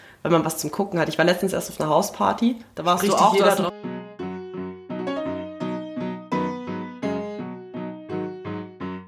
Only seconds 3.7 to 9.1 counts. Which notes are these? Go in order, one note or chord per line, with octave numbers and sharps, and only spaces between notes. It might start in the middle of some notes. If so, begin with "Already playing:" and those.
Already playing: G#3 G#4
B2 F#3
F#2 F#3 F#4
F#2 F#3
B2 F#3 D#4
F#4
C#4 C#5
D#4 D#5
F#2 F#3
B2 F#3 D#4 D#5
B2 F#3
F#2 D#3 F#3 B3 B4
G#2 F#3
F#2 C#3 F#3 G#3 G#4
B2 F#3 F#4
B2 F#3 D#4
G#2 D#3 F#3 F#4
G#2 F#3
F#2 F#3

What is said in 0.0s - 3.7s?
weil man was zum Gucken hat. Ich war letztens erst auf einer Hausparty, da warst Spricht du auch, du hast einen